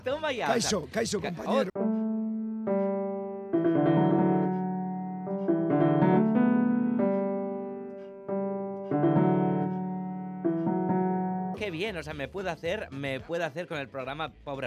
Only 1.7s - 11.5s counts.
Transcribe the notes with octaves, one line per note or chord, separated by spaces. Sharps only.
G3
A3
G3
E3
E3
D3
E3
F#3
E3
F#3
G3
E3
D3
E3
F#3
A3
B3
G3
G3
D3
E3
F#3
E3
F#3
F#3